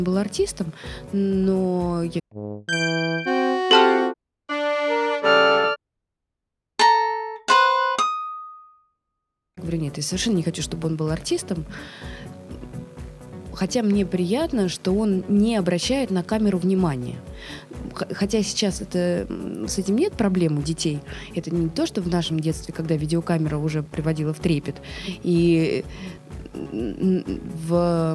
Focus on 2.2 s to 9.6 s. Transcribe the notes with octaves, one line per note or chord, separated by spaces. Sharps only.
G#2
E3 G6 D7
C4 F#4
C4 F4 G4 A4 F#5 A5 F6
D4
A#4
C#3 G3 A4 D5 F6
A4 A#5
B4 C5 F#5
D#6